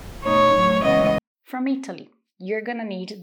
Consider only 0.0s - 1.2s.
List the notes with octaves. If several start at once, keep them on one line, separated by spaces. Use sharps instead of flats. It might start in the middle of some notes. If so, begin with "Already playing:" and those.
B2 A3 D#4 C#5
A2 F#3 A3
C#3 E3 G#3 B3 D#5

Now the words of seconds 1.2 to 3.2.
from Italy. You're gonna need